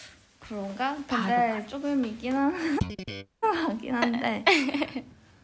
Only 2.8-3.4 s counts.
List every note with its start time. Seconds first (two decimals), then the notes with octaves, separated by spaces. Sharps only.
2.81 F2
2.90 G#3
2.99 F#3
3.07 G2